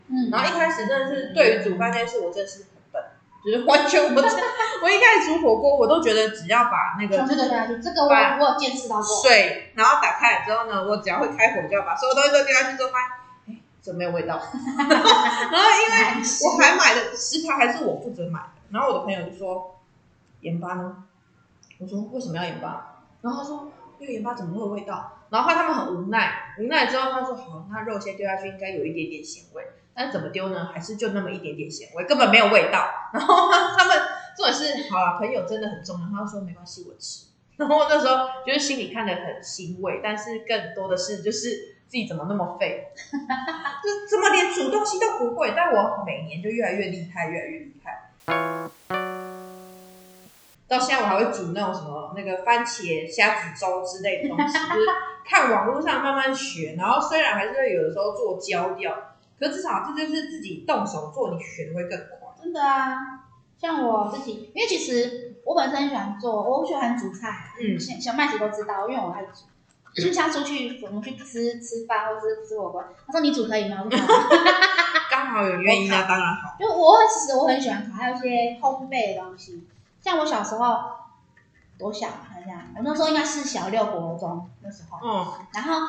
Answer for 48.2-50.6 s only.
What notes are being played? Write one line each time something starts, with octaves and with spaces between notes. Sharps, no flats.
E3 F4 C#5
F#3 D5